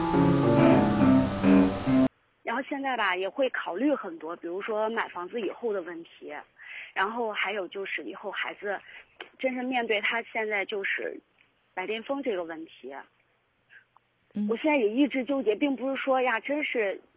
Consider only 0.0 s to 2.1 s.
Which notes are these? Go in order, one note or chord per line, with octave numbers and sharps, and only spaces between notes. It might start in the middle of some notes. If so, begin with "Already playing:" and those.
Already playing: E3 F3
F2 C#3
A#2
C3 E3 A#3 E4
G#2
G2 C3
G3 C#4
C3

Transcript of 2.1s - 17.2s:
然后现在吧也会考虑很多，比如说买房子以后的问题，然后还有就是以后孩子，真是面对他现在就是白癜风这个问题，我现在也一直纠结，并不是说呀真是